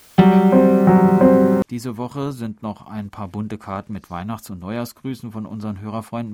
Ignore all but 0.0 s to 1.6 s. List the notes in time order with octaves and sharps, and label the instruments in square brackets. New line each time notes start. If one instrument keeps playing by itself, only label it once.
[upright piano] F#3 [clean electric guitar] G3
[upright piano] C4
F#3
C4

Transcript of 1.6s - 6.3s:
Diese Woche sind noch ein paar bunte Karten mit Weihnachts- und Neujahrsgrüßen von unseren Hörerfreunden